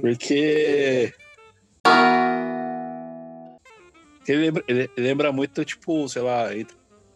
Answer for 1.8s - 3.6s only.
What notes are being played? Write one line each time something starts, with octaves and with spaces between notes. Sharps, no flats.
E3 B3 F#4 A#4